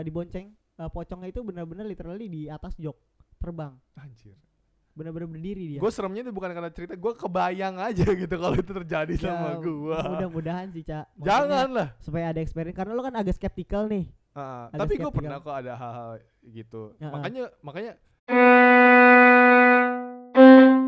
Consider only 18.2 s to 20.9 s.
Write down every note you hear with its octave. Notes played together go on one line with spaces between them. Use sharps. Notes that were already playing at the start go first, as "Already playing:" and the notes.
B3
C4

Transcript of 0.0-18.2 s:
dibonceng Eh, pocongnya itu benar-benar literally di atas jok. Terbang. Anjir. Benar-benar berdiri dia. Gue seremnya itu bukan karena cerita gue kebayang aja gitu kalau itu terjadi sama Ya, gua. mudah-mudahan sih cak Maksudnya, jangan lah supaya ada experience karena lo kan agak skeptikal nih Ada tapi gue pernah kok ada hal-hal gitu. Ah. makanya makanya